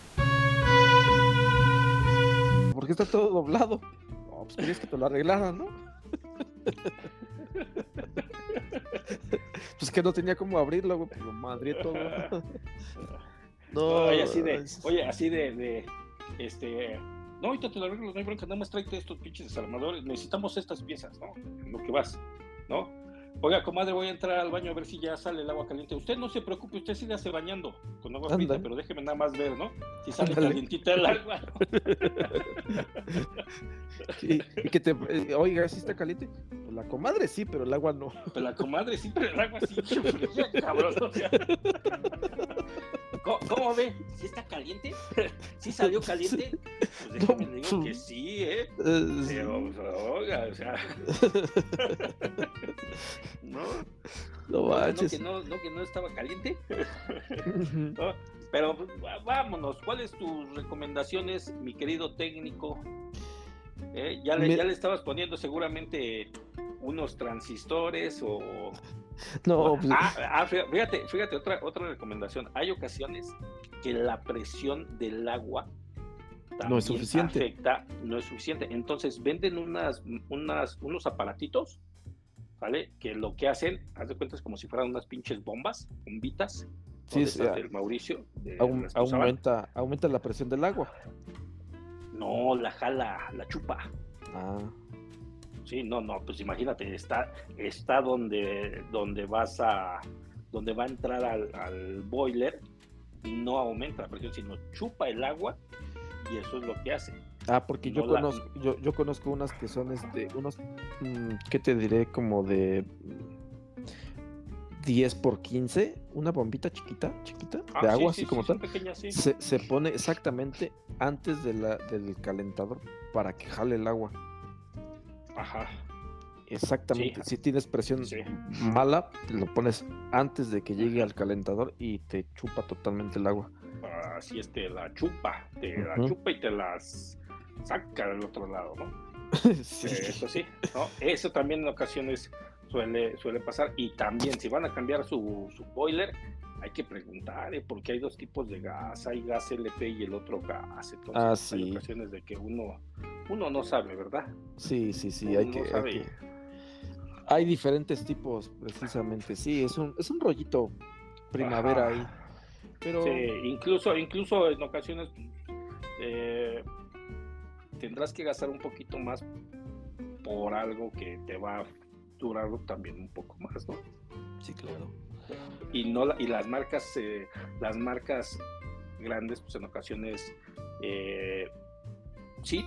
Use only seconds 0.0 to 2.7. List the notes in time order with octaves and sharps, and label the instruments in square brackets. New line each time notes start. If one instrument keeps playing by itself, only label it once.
[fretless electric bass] C#2 B2 G#3 C#4 [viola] C#5
[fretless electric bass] C#2 B2 G#3 C#4 [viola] B4
[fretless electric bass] C#2 B2 G#3 C#4 [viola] B4
[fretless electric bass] C#2 B2 G#3 C#4
[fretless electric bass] C#2 B2 F#3 C#4 [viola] B4
[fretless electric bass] B2 F#3 C#4